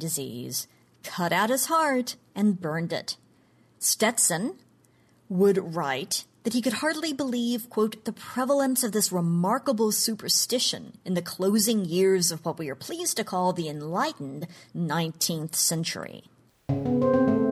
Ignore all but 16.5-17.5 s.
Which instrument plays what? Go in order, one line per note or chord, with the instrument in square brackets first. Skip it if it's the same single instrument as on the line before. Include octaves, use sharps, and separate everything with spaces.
[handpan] C#3
B3
C5
C4
A3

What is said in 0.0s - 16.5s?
disease, cut out his heart, and burned it. Stetson would write that he could hardly believe, quote, the prevalence of this remarkable superstition in the closing years of what we are pleased to call the enlightened 19th century.